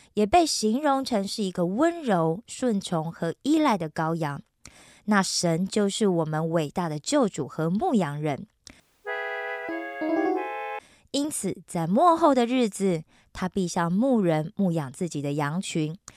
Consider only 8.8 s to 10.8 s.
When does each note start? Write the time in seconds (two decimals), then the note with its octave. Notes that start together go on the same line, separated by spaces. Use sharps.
9.04 G#4 B4 E5 G5
9.68 E4 G#4 C#5 F5
10.01 D#4
10.09 E4
10.16 G4
10.25 F#4
10.33 A4 C5 E5 G#5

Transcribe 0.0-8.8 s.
也被形容成是一个温柔、顺从和依赖的羔羊。那神就是我们伟大的救主和牧羊人。